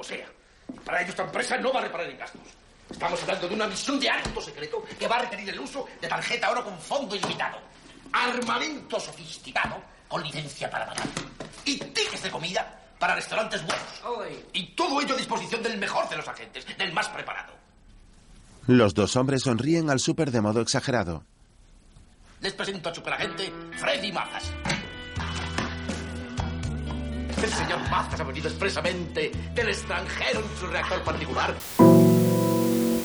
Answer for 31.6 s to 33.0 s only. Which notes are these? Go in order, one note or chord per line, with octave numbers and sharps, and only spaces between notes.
A#2 E3 F#3 E4 C5 B5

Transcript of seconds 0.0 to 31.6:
sea. Para ello esta empresa no va a reparar en gastos. Estamos hablando de una misión de alto secreto que va a requerir el uso de tarjeta oro con fondo ilimitado. Armamento sofisticado con licencia para matar. Y tickets de comida para restaurantes buenos. Y todo ello a disposición del mejor de los agentes, del más preparado. Los dos hombres sonríen al super de modo exagerado. Les presento a superagente Freddy Mazas. El señor Mazas ha venido expresamente del extranjero en su reactor particular